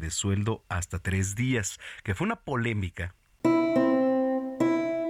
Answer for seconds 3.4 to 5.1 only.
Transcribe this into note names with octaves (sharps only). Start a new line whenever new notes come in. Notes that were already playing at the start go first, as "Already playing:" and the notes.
E4
C4
E4